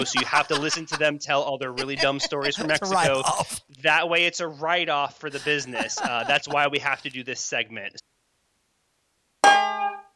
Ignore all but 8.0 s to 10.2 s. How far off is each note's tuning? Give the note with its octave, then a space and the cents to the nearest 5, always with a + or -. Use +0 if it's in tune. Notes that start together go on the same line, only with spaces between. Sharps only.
G#3 +45 G4 +45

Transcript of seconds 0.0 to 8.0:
So you have to listen to them tell all their really dumb stories from Mexico. That way, it's a write off for the business. Uh, that's why we have to do this segment.